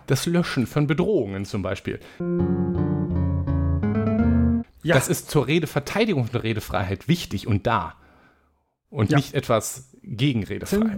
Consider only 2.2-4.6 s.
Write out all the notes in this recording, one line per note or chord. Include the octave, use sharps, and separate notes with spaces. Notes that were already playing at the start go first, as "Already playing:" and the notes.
Already playing: F3
F#2 C#3
F#2 D3
F2
C#3
E2 C#3
G#2 G#3
A3
A3
E2 C3 A#3